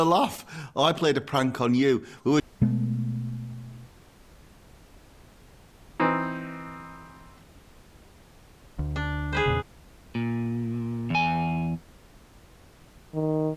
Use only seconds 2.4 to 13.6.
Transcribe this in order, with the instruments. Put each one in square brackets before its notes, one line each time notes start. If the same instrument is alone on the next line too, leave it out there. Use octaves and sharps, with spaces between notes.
[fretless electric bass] B2 G#3 A3 B3
[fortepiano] E3 C4 D#4
[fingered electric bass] D2
[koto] D4
G#4 B4 C5
[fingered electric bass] E2 A#2 C#3
[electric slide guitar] A#2
E2 G#5
[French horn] D#3